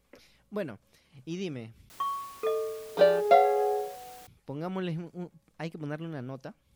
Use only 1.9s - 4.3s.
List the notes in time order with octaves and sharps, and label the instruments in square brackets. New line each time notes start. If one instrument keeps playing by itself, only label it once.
[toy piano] C#6
A4 D#5
[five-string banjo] F3 G4 D5 [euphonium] G#4
[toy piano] B4 F#5 [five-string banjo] C#5 F5